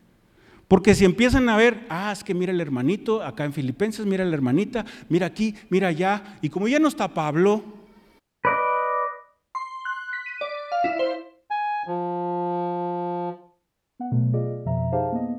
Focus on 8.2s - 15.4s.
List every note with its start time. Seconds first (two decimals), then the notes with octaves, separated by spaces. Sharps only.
8.45 B4 D5 D#5
9.55 C6
9.85 F#6
10.13 B6
10.26 D#7
10.41 D5
10.72 F5
10.84 E4
10.99 C5
11.51 G#5
11.87 F3
14.00 B3 F#5
14.11 B2 F#3 A3
14.33 F4 G#4 D5 D#5
14.65 F2 B2 F3 E5 A#5
14.92 D#4 G4 G#4 C5 F5 A5
15.12 A#3 B3 D#5